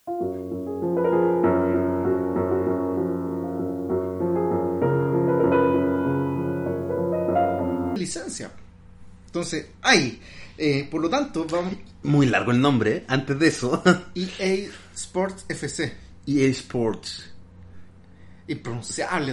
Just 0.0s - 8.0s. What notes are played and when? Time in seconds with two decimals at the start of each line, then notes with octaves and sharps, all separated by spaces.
0.07 F4
0.20 F#2 F#4
0.51 F#2
0.66 G#4
0.82 F3
0.97 B4
1.04 A#4
1.12 F3 G#4
1.43 F#2
1.74 F#2
2.04 F#2 F#4
2.36 F#2
2.51 F#4
2.66 F#2
2.97 F3 F#4
3.28 F3
3.43 F4
3.59 F#2
3.89 F#2 F#4
4.20 F3
4.35 G#4
4.51 F#2
4.82 C#3 A#4
5.13 F3
5.28 B4
5.40 F#2 A#4
5.52 B4
5.74 F#2
6.05 C#3
6.36 F3
6.66 F#2 C#5
6.90 B4
6.97 F3
7.12 D#5
7.28 F#2
7.35 F5
7.58 F2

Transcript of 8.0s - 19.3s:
licencia. Entonces, hay. Eh, por lo tanto, vamos. Muy largo el nombre, ¿eh? antes de eso. EA Sports FC. EA Sports. Impronunciable